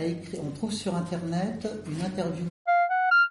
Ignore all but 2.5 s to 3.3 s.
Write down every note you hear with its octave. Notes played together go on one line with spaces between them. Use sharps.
F5
F#5
F6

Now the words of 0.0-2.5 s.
a écrit, on trouve sur Internet une interview